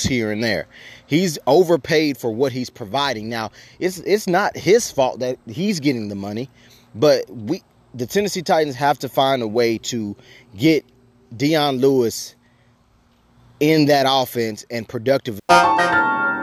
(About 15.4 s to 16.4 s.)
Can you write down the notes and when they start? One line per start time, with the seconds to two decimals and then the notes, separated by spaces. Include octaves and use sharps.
15.49 F3 G5 A#5
15.64 A5 C#6
15.78 F3 G6 A#6
15.92 F6 A6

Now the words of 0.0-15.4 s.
here and there. He's overpaid for what he's providing. Now, it's it's not his fault that he's getting the money, but we the Tennessee Titans have to find a way to get Dion Lewis in that offense and productive